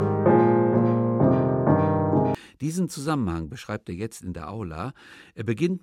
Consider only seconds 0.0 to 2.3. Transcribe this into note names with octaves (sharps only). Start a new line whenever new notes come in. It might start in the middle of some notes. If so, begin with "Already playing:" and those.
Already playing: G#2 D#3 G3
A#2 F3 G#3
A#2 F3
F2 C3 D#3 G3
G2 D#3
C3 D#3 G#3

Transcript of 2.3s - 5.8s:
Diesen Zusammenhang beschreibt er jetzt in der Aula. Er beginnt